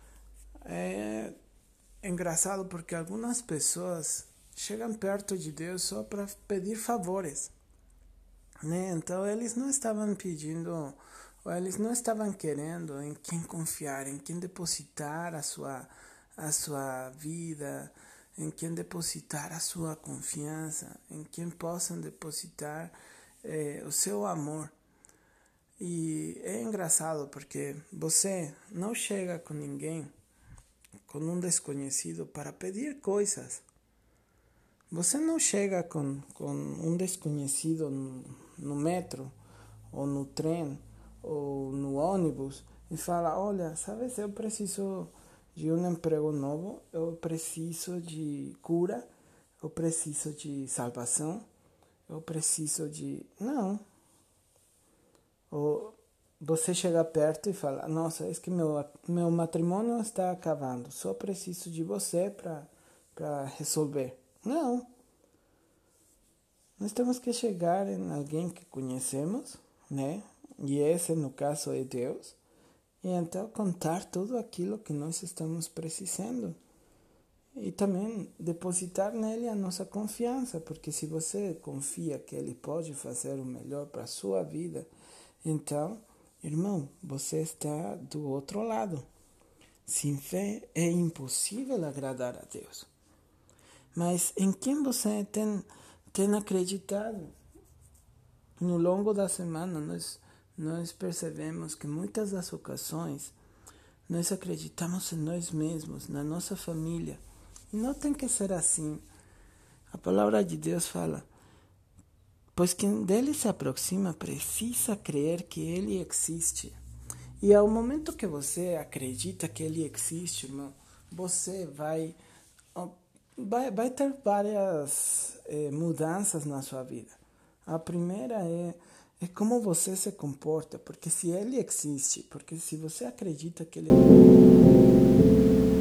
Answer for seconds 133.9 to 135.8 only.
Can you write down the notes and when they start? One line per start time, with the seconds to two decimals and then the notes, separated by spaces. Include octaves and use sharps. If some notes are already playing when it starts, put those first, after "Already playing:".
Already playing: C#2 B2 F#3 A3 C4
134.08 C#2 B2 F#3 A3 C4
134.62 C#2 B2 F#3 A3 C4
135.17 C#2 B2 F#3 A3 C4